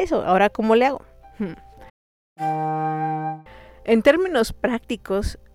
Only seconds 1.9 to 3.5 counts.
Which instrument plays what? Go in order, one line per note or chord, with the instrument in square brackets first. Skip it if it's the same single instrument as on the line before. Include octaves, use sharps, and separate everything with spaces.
[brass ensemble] D#3 [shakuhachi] G5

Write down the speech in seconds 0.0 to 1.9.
eso. Ahora, ¿cómo le hago? Hmm.